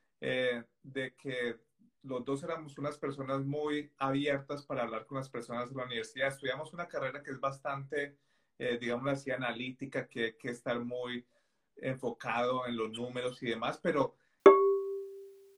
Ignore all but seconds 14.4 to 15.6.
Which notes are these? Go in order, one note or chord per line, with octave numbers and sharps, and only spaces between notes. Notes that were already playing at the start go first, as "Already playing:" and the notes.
G4